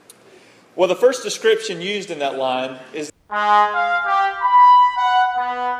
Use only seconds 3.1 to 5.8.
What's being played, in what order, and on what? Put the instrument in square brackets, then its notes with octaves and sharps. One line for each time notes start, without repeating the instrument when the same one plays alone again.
[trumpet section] G#3
F5
G4
B5
F#5
B3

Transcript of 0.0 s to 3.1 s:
Well, the first description used in that line is